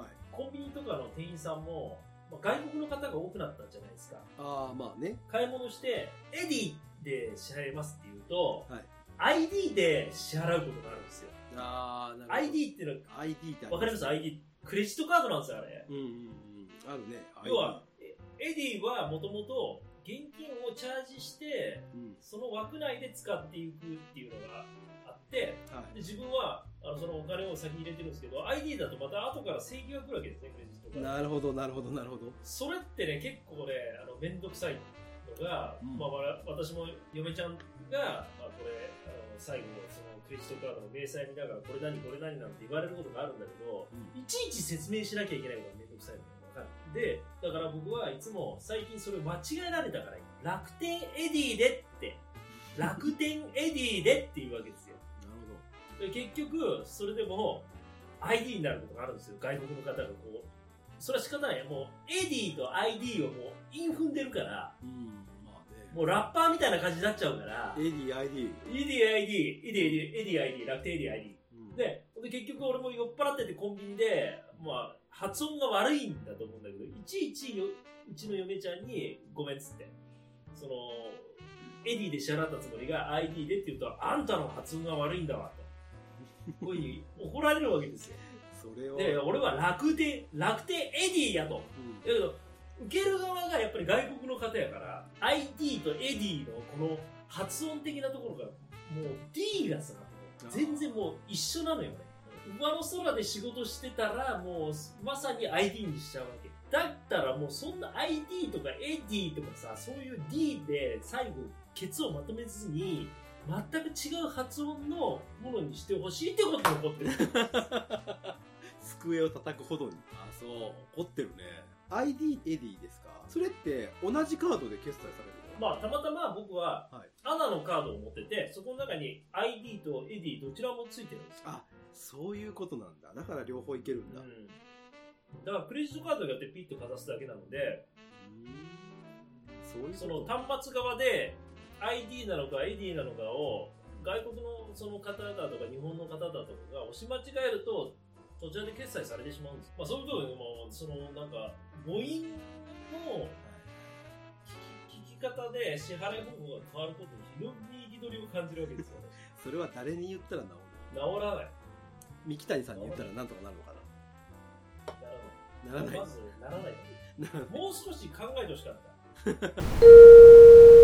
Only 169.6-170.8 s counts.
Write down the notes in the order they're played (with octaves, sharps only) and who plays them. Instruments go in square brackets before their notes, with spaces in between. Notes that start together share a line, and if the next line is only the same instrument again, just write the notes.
[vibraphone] A#4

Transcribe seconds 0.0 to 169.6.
はい。コンビニとかの店員さんも、まあ、外国の方が多くなったんじゃないですか。ああ、まあね。買い物して、エディで支払いますって言うと、はい ID で支払うことがあるんですよ。ああ、なるほど。ID っていうのは、ID ってあわかります ?ID。クレジットカードなんですよ、あれ。うんうんうん。あるね。要は、えエディはもともと現金をチャージして、うん。その枠内で使っていくっていうのがあって、はい。で自分はあのそのお金を先に入れてるんですけど、ID だとまた後から請求が来るわけですね、クレジットカード。なるほど、なるほど、なるほど。それってね、結構ね、あの、めんどくさいのが、うんまあ、わ私も嫁ちゃんが、まあ、これ、あの、最後、そのクレジットカードの明細見ながら、これ何、これ何なんて言われることがあるんだけど、いちいち説明しなきゃいけないのがめんどくさいのがわかる。で、だから僕はいつも最近それ間違えられたから、楽天 Edy でって、楽天 Edy でっていうわけですよ。で結局、それでも ID になることがあるんですよ。外国の方がこう。それは仕方ない。もう、エディと ID をもう、イン踏んでるから。うん、まあね。もうラッパーみたいな感じになっちゃうから、 Edy、ID。Edy ID、Edy ID、Edy ID、楽天 Edy ID。うん、で、で、結局俺も酔っ払っててコンビニで、まあ、発音が悪いんだと思うんだけど、いちいちようちの嫁ちゃんにごめんっつって。その、Edy で支払ったつもりが ID でって言うと、あんたの発音が悪いんだわ、と。こういうふうに怒られるわけですよ。それを。で、俺は楽天、楽天 Edy やと。うんだけど、受ける側がやっぱり外国の方やから、ID とエディのこの 発音的なところが、もう D がさ、全然もう一緒なのよね。上の空で仕事してたら、もうまさに ID にしちゃうわけ。だったらもうそんな ID とか Edy とかさ、そういう D で最後、ケツをまとめずに、全く違う発音のものにしてほしいってことが起こってる。机を叩くほどに。あ、そう。怒ってるね。ID Edy ですか？それって同じカードで決済されるの？まあ、たまたま僕は、はい ANA のカードを持ってて、そこの中に ID とエディどちらもついてるんですよ。あ、そういうことなんだ。だから両方いけるんだ。うん。だからクレジットカードをやってピッとかざすだけなので、そういうその端末側で ID なのか AD なのかを 外国のその方だとか日本の方だとかが押し間違えるとそちらで決済されてしまうんです。まあそういうことでもそのなんか母音の聞き方で支払い方法が変わることに非常に憤りを感じるわけですよね。それは誰に言ったら治るの？治らない。三木谷さんに言ったらなんとかなるのかな？らない。なならないま。ず ならない。もう少し考えてほしかった。